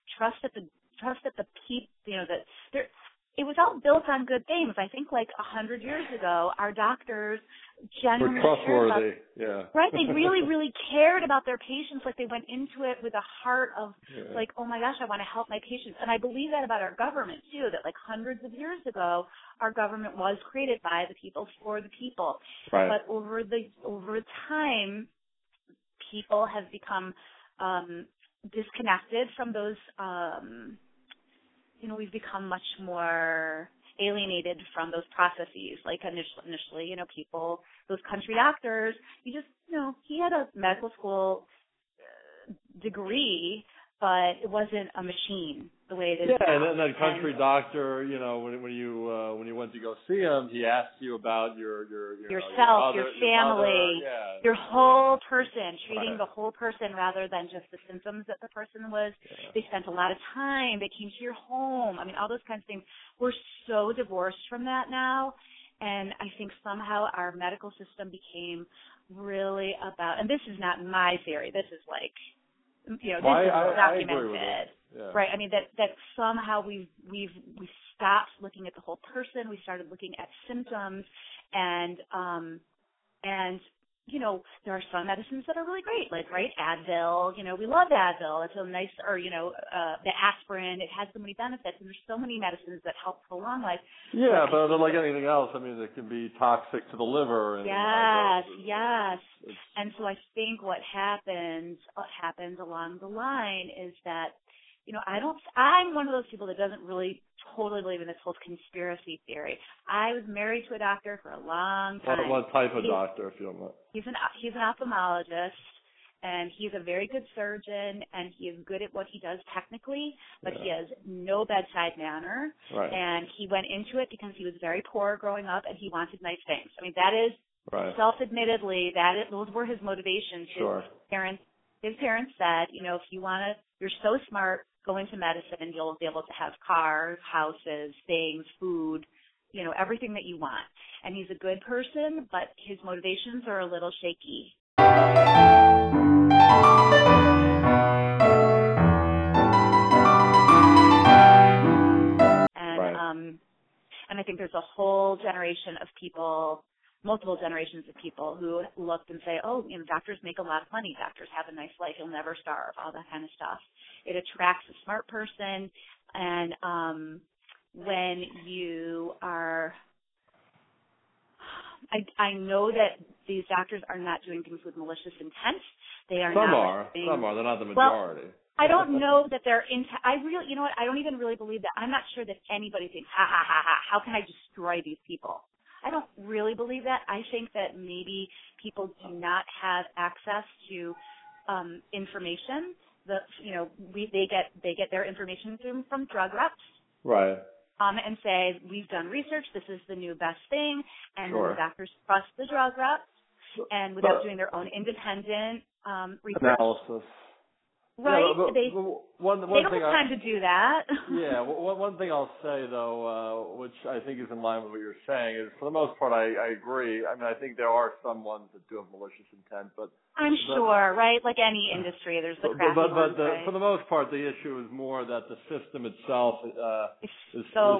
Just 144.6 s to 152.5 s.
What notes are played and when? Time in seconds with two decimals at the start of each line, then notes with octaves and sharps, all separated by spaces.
144.78 B2 B3 G4
144.97 E5
145.16 E5
145.26 A5
145.35 E2 E3 A3 G5
145.92 G2 D3 B3
146.30 G5
146.40 A5
146.49 B2 A3 B5
146.63 D6
146.78 B5
146.92 D5
147.05 E2 D3 B3 B4
147.63 B2 B3
148.20 B2 A3 E5
148.77 E2 E3 B3
149.34 A2 G3 B3 A5
149.53 B5
149.72 B5
149.91 B2 G3 B3 B5
150.05 D6
150.19 B5
150.34 B5
150.48 G2 E3 B3 D6
150.63 B5
150.76 B5
150.91 A5
151.05 B2 G3 B3 G5
151.62 G2 E3 B3
152.19 D3 G3 B3 E5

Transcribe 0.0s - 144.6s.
trust that the trust that the people you know that there it was all built on good things i think like a hundred years ago our doctors genuinely We're cared about. Yeah. right they really really cared about their patients like they went into it with a heart of Yeah. like oh my gosh i want to help my patients and i believe that about our government too that like hundreds of years ago our government was created by the people for the people Right. but over the over time people have become um disconnected from those um you know we've become much more alienated from those processes. Like initially, you know people those country doctors you just you know he had a medical school uh, degree but it wasn't a machine the way it is Yeah, now. and then that country And- doctor, you know, when when you uh, when you went to go see him, he asked you about your your, your Yourself, your, your mother, family, your, yeah. your whole person, treating Right. the whole person rather than just the symptoms that the person was. Yeah. They spent a lot of time. They came to your home. I mean, all those kinds of things. We're so divorced from that now. And I think somehow our medical system became really about, and this is not my theory. This is like, you know, this Well, I- is I- I documented. it. Yeah. Right. I mean that that somehow we've we've we stopped looking at the whole person. We started looking at symptoms, and um, and you know there are some medicines that are really great, like right Advil. You know we love Advil. It's a nice, or you know uh, the aspirin. It has so many benefits, and there's so many medicines that help prolong life. Yeah, but like anything else, I mean, it can be toxic to the liver. And Yes, and, yes. it's- And so I think what happens what happens along the line is that you know, I don't, I'm one of those people that doesn't really totally believe in this whole conspiracy theory. I was married to a doctor for a long time. What, what type of he, doctor, if you don't mind? He's an, he's an ophthalmologist and he's a very good surgeon and he is good at what he does technically, but yeah. he has no bedside manner. Right. And he went into it because he was very poor growing up and he wanted nice things. I mean, that is right. self-admittedly that is, those were his motivations. Sure. His parents, his parents said, you know, if you want to, you're so smart, go into medicine, you'll be able to have cars, houses, things, food, you know, everything that you want. And he's a good person, but his motivations are a little shaky.